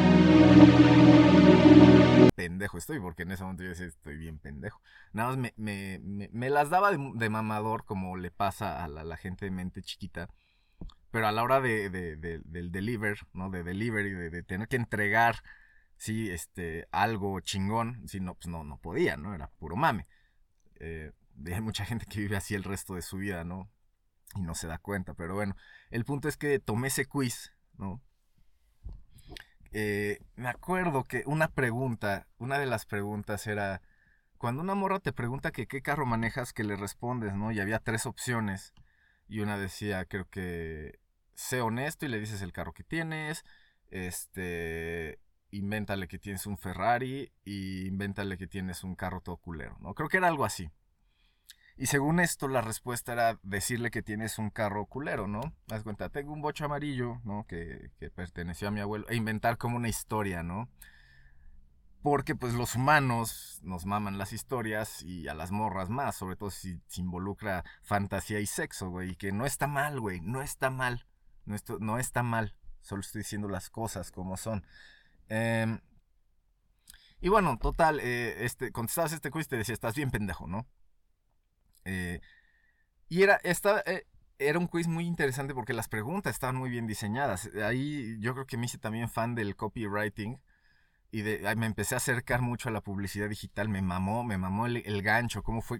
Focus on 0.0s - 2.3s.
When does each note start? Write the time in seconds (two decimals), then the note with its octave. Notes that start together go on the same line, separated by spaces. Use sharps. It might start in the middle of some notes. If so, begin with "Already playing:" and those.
Already playing: E2 B2 F#3 D#4
0.22 D4
0.61 D4
1.00 D#4
1.39 D4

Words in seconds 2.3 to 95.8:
pendejo estoy, porque en ese momento yo decía, estoy bien pendejo. Nada más me, me, me, las daba de, mamador, como le pasa a la, gente de mente chiquita. Pero a la hora de, de- de- del deliver, ¿no? De delivery, de, de tener que entregar, sí, este, algo chingón, sí, no, pues no, no podía, ¿no? Era puro mame. Eh, hay mucha gente que vive así el resto de su vida, ¿no? Y no se da cuenta, pero bueno, el punto es que tomé ese quiz, ¿no? Eh, me acuerdo que una pregunta, una de las preguntas era, cuando una morra te pregunta que qué carro manejas, que le respondes, ¿no? Y había tres opciones. Y una decía, creo que, sé honesto y le dices el carro que tienes, este, invéntale que tienes un Ferrari y invéntale que tienes un carro todo culero, ¿no? Creo que era algo así. Y según esto, la respuesta era decirle que tienes un carro culero, ¿no? Haz cuenta, tengo un bocho amarillo, ¿no? Que, que perteneció a mi abuelo. E inventar como una historia, ¿no? Porque pues los humanos nos maman las historias y a las morras más, sobre todo si se involucra fantasía y sexo, güey. Y que no está mal, güey, no está mal. No, esto, no está mal. Solo estoy diciendo las cosas como son. Em, y bueno, total, eh, este, contestabas este quiz y te decía, estás bien pendejo, ¿no? Eh, y era, esta, eh, era un quiz muy interesante porque las preguntas estaban muy bien diseñadas. Ahí yo creo que me hice también fan del copywriting y de, me empecé a acercar mucho a la publicidad digital. Me mamó, me mamó el, gancho, cómo fue,